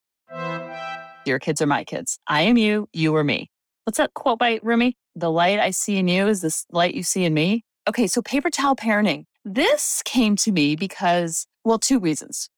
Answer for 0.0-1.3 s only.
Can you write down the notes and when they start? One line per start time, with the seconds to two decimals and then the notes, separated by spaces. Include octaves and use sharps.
0.30 E3 B3 C5 E5
0.68 E5 G5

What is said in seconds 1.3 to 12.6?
Your kids are my kids. I am you. You are me. What's that quote by Rumi? The light I see in you is the light you see in me. Okay. So paper towel parenting. This came to me because, well, two reasons.